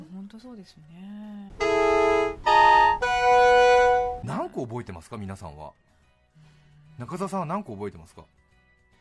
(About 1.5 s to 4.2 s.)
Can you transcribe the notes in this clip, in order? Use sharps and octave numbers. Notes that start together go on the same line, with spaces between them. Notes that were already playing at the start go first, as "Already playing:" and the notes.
E4 G#4 A4
F4 G#4 D#5 A5 A#5
B4 F#5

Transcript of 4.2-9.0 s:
何個覚えてますか皆さんは？中澤さんは何個覚えてますか？